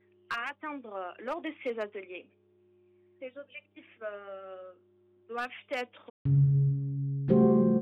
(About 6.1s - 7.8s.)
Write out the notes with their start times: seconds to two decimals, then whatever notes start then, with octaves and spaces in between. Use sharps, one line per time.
6.25 C#3
7.28 F3 G3 A3 F#4 G4 C5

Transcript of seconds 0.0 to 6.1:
à atteindre lors de ces ateliers. Ces objectifs euh, doivent être